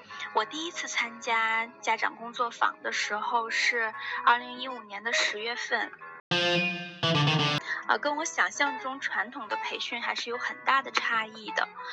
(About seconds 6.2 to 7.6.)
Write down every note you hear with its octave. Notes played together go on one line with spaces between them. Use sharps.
F3
E3
D3
D#3
D3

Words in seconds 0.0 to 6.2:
我第一次参加家长工作坊的时候是二零一五年的十月份，